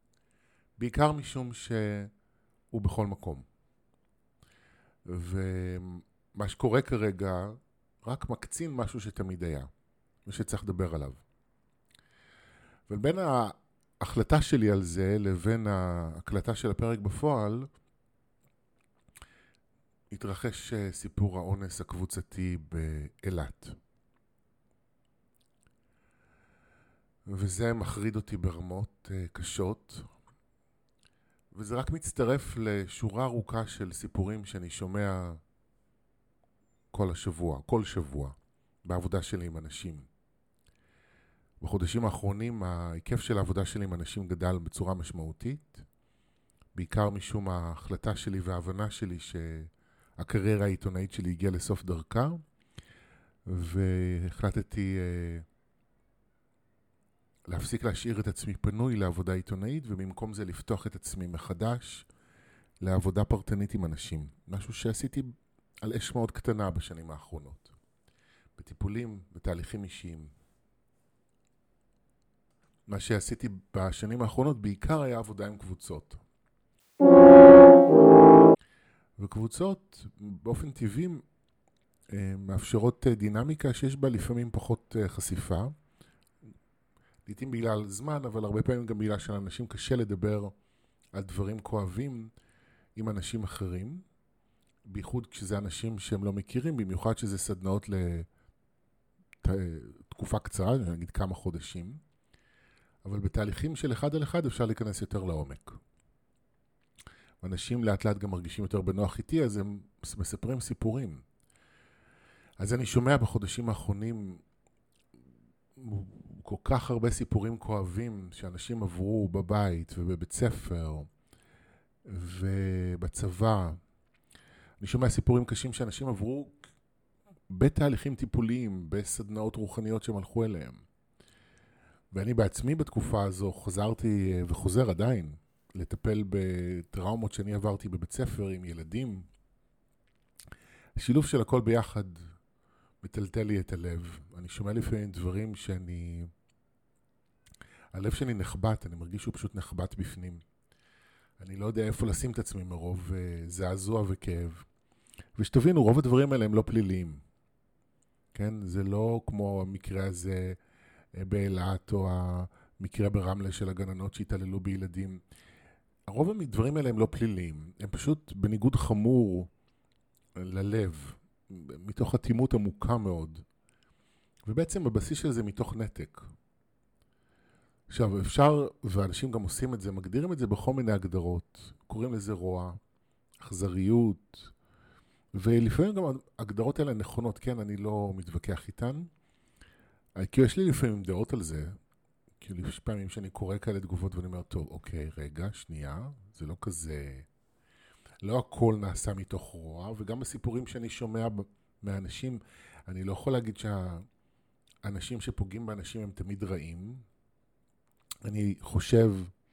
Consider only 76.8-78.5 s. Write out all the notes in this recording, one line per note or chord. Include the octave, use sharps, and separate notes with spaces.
F3 F#3 C4 C#4
A2 D#3 E3 C#4 G4